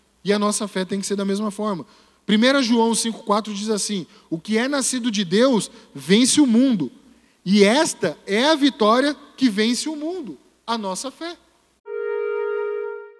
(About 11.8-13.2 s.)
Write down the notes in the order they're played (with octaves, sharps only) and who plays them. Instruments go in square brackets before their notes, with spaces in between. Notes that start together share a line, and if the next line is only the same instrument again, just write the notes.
[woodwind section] G#4 A#4